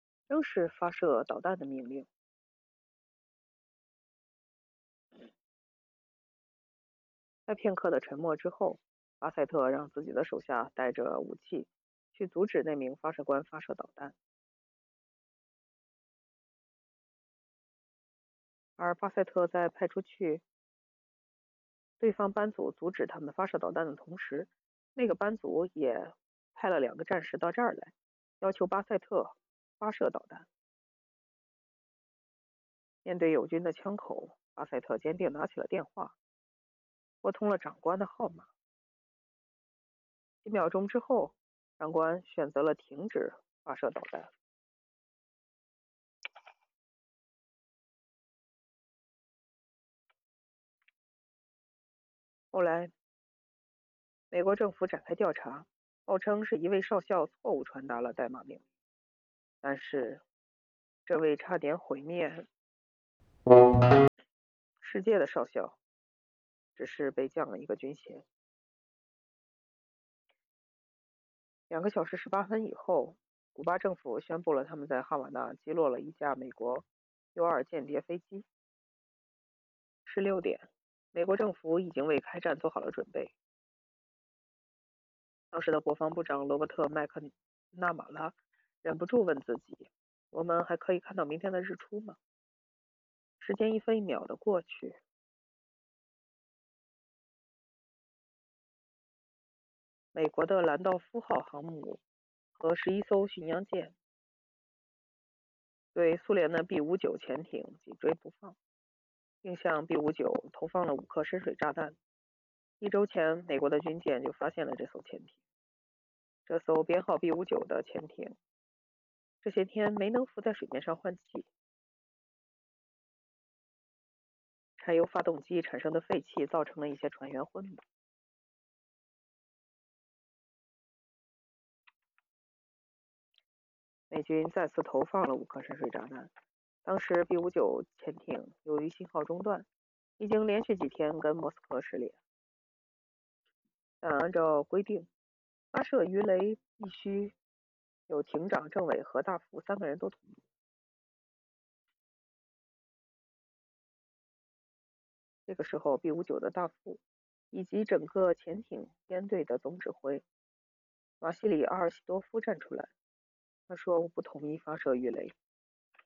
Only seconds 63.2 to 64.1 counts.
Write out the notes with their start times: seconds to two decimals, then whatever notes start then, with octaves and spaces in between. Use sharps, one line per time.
63.46 B2
63.73 A#2
63.82 B2
63.91 C#3